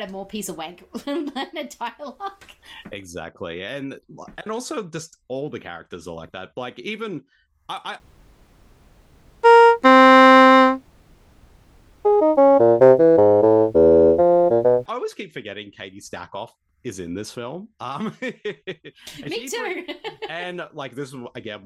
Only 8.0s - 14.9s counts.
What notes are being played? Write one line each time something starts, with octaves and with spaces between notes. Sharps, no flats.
A#4
C4
G#4
D#4
C#4
A#2
C3
E3
G#2
A2
E2
F3
A#2
B2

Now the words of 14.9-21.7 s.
I always keep forgetting Katee Sackhoff is in this film. Um, and Me too. and like this is again